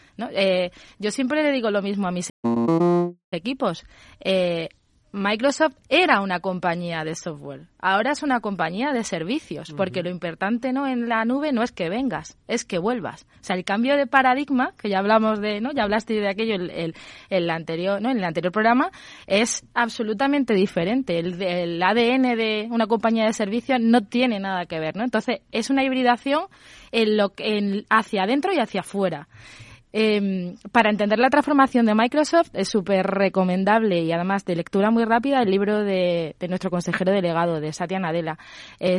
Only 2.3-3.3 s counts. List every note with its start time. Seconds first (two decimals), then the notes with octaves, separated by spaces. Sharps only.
2.44 A#2
2.56 A#2
2.68 E3
2.80 F3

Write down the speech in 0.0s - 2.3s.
¿no? Eh, yo siempre le digo lo mismo a mis